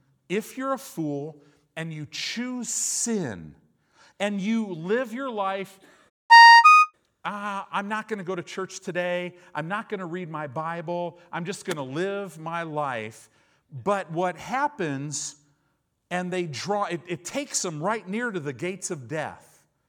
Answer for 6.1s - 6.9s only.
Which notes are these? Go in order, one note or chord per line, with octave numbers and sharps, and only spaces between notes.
A#5
D#6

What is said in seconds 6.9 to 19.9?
ah, I'm not going to go to church today, I'm not going to read my Bible, I'm just going to live my life. But what happens, and they draw, it, it takes them right near to the gates of death.